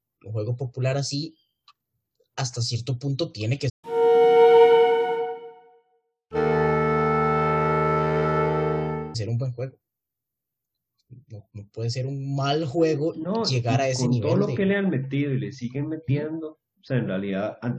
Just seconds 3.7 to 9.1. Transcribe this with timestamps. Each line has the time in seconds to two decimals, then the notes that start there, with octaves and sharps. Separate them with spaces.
3.89 A#4 F#5
6.33 D#2 A4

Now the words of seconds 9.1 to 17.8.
ser un buen juego. No, no puede ser un mal juego No, llegar a ese con nivel todo lo que le han metido y le siguen metiendo, o sea, en realidad han